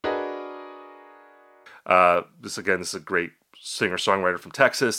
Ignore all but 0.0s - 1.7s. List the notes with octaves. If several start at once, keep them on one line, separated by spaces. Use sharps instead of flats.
D4 F#4 G#4 A#4 B4 D#5